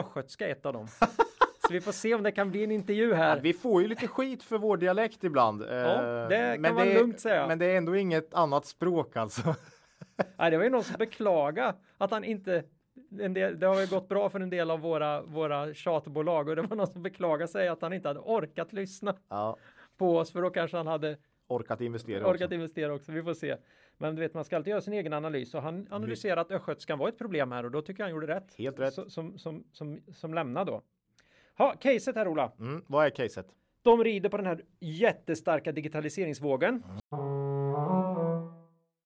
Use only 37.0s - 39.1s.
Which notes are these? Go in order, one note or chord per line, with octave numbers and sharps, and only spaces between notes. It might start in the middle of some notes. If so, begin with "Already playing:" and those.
D3
C#3
D3
F#3
F#3
E3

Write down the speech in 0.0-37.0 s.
östgötska är ett av dem. så vi får se om det kan bli en intervju här. Vi får ju lite skit för vår dialekt ibland. Ja, Eh, det kan men man är- lugnt säga. Men det är ändå inget annat språk alltså. Nej, det var ju någon som beklaga att han inte del, det har ju gått bra för en del av våra, våra tjatbolag och det var någon som beklagade sig att han inte hade orkat lyssna Ja. på oss för då kanske han hade Orkat investera orkat också. investera också. Vi får se. Men du vet, man ska alltid göra sin egen analys och han analyserade att östgötskan var ett problem här och då tycker jag han gjorde rätt. Helt rätt. Så, som, som, som, som lämnar då. Ha, caset här Ola. Mm. Vad är caset? De rider på den här jättestarka digitaliseringsvågen Mm.